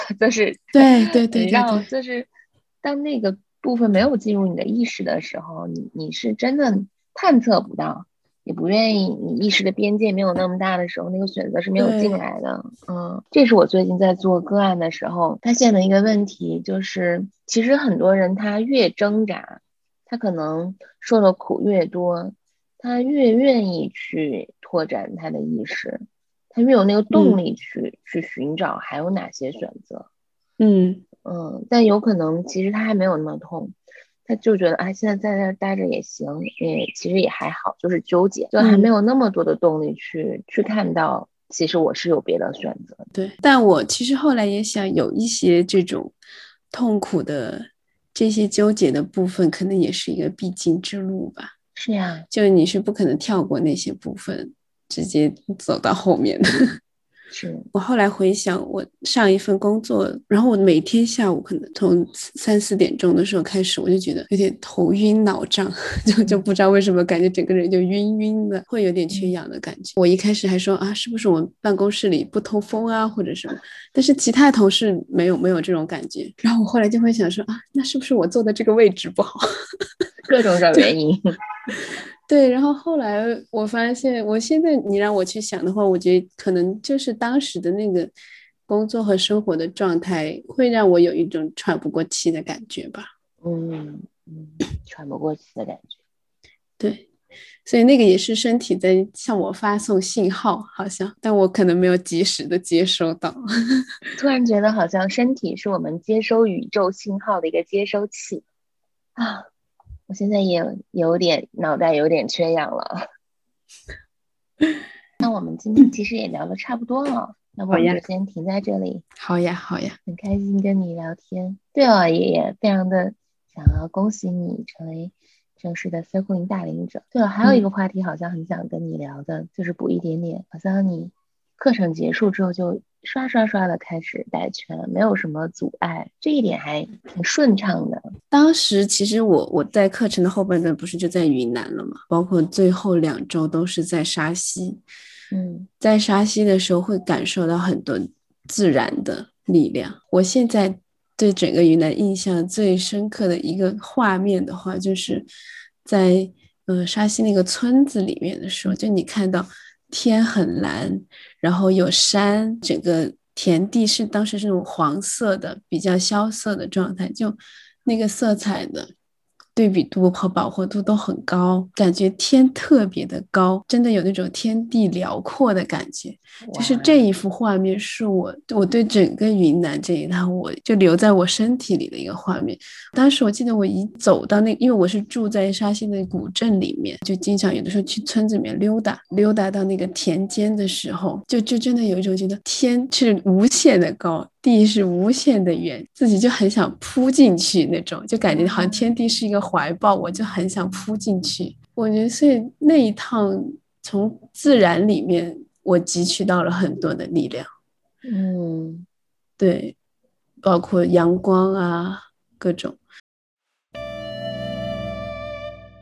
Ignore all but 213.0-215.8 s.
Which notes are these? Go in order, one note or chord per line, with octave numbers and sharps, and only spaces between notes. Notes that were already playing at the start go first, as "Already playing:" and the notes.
B1 G#2 B2 D5 E5